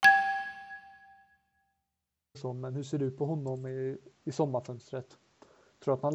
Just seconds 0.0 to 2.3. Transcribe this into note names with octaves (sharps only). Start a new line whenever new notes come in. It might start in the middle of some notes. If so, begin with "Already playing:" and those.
G5 G#6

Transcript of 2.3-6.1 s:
så. Men hur ser ut på honom i, i sommarfönstret? Tror du att han